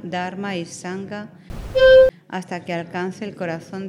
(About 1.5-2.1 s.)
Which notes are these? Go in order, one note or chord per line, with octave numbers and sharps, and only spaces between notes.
C5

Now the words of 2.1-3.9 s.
hasta que alcance el corazón